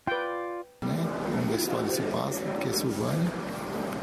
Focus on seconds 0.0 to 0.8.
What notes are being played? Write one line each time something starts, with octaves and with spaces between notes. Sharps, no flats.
F4 B4 D5 G5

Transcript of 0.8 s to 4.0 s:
né, onde a história se passa, que é Silvânia.